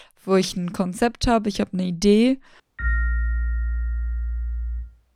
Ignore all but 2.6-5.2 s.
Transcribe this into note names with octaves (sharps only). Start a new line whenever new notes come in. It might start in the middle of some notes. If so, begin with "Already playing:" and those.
A#1 F6 A#6